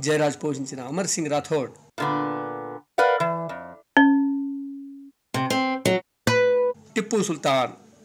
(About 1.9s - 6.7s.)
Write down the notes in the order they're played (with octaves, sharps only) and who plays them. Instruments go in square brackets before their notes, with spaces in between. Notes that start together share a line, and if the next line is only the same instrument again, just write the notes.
[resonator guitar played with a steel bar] A#2 D3 B3
A#4 B4 D5 F5 F#5
E3
F2
[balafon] C#4
[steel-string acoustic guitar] C3
C4
F#3
[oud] B4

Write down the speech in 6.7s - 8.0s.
టిప్పు సుల్తాన్